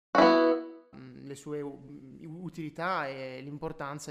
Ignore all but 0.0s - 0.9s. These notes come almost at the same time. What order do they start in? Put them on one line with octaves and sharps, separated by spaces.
F#4 E4 B3